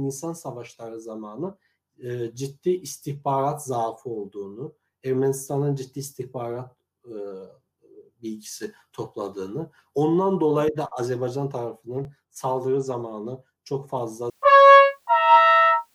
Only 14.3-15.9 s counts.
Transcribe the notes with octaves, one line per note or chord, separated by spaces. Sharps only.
C#5
E5 A#5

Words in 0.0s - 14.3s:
Nisan savaşları zamanı e, ciddi istihbarat zaafı olduğunu, Ermenistan'ın ciddi istihbarat e, bilgisi topladığını, ondan dolayı da Azerbaycan tarafının saldırı zamanı çok fazla